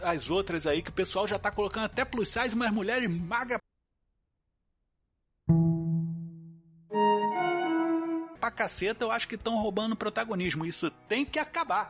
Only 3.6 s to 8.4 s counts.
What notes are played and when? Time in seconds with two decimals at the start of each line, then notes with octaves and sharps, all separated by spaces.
5.49 E3
6.91 G#3 A#5
7.33 F4 F#5
7.66 E4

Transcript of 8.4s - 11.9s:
pra caceta, eu acho que estão roubando protagonismo. Isso tem que acabar.